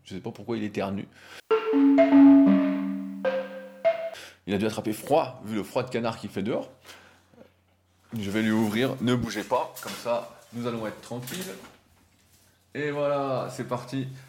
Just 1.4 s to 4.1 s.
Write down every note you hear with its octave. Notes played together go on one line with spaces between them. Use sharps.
A4
C#4
E5
C#4
G3
C5
E5